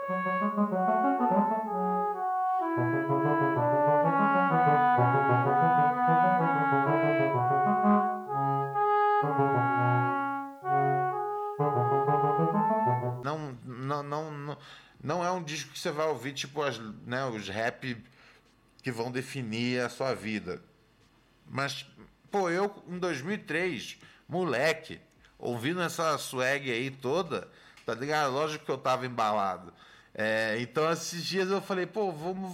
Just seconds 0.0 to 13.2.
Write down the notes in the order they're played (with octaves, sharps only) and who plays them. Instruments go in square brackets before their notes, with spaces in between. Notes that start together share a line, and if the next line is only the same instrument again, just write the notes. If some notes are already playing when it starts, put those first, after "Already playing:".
Already playing: [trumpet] C#5
[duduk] F#3
F#3
G#3
G#3
[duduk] F#3 [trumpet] F#4
[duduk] A3
C#4
[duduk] B3 [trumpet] A4
[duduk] F#3
G#3
A3
[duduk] F#3 [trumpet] G#4
[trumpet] F#4
E4
[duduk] B2
C#3
[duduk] C#3 [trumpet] E4
[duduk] D3
C#3
[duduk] B2 [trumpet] D4
[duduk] C#3
D3
[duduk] E3 [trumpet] C#4
[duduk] G#3
F#3
[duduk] E3 [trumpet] B3
[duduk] D3
[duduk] B2 [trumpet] C#4
[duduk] C#3
B2
[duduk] C#3 [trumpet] B3
[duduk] E3
D3
[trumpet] B3
[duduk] E3
F#3
[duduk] E3 [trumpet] C#4
[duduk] D3
C#3
[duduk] D3 [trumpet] E4
[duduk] D3
C#3
[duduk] B2 [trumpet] F#4
[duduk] C#3
G#3
G#3
[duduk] C#3 [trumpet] G#4
[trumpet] G#4
[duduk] D3 [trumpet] C#4
[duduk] C#3
B2
B2
[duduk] C#3 [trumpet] F#4
[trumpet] G#4
[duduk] D3 [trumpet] G#4
[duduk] B2
C#3
[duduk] D3 [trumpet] G#4
[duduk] D3
E3
[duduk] G#3 [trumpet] A4
[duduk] A3
B2
B2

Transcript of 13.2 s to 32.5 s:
não, não, não, não, não é um disco que você vai ouvir tipo as, né, os rap que vão definir a sua vida. Mas, pô, eu em 2003, moleque, ouvindo essa swag aí toda, tá ligado? Lógico que eu tava embalado. É, então, esses dias eu falei, pô, vamos,